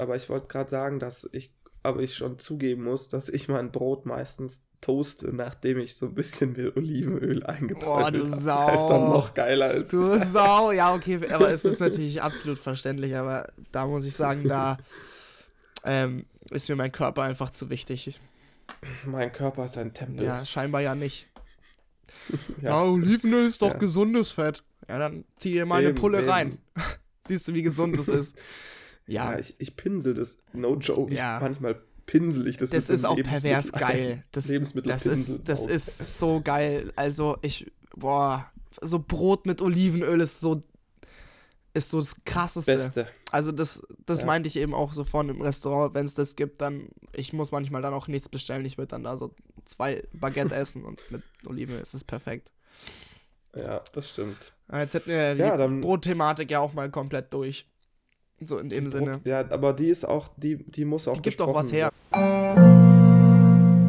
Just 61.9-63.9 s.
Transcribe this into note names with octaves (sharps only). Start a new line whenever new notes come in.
G3 G5
B2 F3 A#3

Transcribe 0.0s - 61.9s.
Aber ich wollte gerade sagen, dass ich, aber ich schon zugeben muss, dass ich mein Brot meistens toaste, nachdem ich so ein bisschen mit Olivenöl eingeträufelt du habe, Sau. weil es dann noch geiler ist. Du Sau, ja, okay, aber es ist natürlich absolut verständlich, aber da muss ich sagen, da ähm, ist mir mein Körper einfach zu wichtig. Mein Körper ist ein Tempel. Ja, scheinbar ja nicht. Ja. Ja, Olivenöl ist doch Ja. gesundes Fett. Ja, dann zieh dir mal eine Eben, Pulle eben. rein. Siehst du, wie gesund es ist. Ja, Ja, ich, ich pinsel das, no joke. Ja. Manchmal pinsel ich das das mit ist auch pervers geil. Das, das, ist, das auch. ist so geil. Also ich, boah, so Brot mit Olivenöl ist so, ist so das krasseste. Beste. Also das, das Ja. meinte ich eben auch so vorne im Restaurant, wenn es das gibt, dann, ich muss manchmal dann auch nichts bestellen. Ich würde dann da so zwei Baguette essen und mit Olivenöl ist es perfekt. Ja, das stimmt. Ah, Jetzt hätten wir die Ja, dann- Brotthematik ja auch mal komplett durch. So in dem Die Sinne. Brot- Ja, aber die ist auch, die, die muss auch Die gibt doch was her.